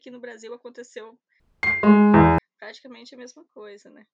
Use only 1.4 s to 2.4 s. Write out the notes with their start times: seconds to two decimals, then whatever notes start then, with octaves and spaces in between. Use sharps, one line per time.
1.63 C7
1.83 G#3
2.14 E2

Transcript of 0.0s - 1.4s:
Aqui no Brasil aconteceu